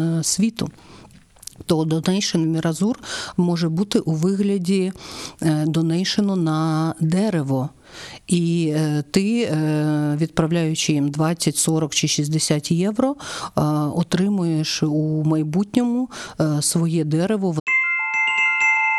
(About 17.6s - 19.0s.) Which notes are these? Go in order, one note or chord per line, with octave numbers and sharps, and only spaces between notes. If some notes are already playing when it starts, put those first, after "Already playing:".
C6 C7 E7
F6
A5
A5 C7 E7
C6 F7
C7 E7
F6
A5 C7 E7
A5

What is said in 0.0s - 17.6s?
е, світу то donation Міразур може бути у вигляді е, донейшену на дерево. І е, ти, е, відправляючи їм 20, 40 чи 60 євро, отримуєш у майбутньому своє дерево в